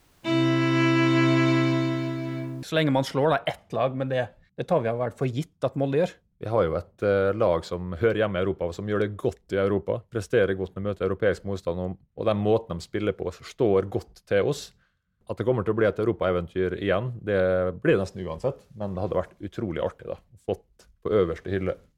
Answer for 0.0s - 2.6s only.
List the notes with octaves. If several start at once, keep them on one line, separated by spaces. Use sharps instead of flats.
C3 E4